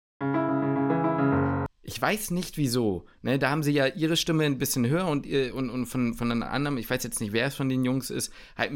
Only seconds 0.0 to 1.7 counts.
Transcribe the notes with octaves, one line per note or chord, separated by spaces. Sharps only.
C#3
E4
C#3
C#3
C#3
E3
E4
C#3
F#1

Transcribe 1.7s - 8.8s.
Ich weiß nicht wieso. Ne, da haben sie ja ihre Stimme ein bisschen höher und, äh, und, und von, von einer anderen, ich weiß jetzt nicht, wer es von den Jungs ist, halt ein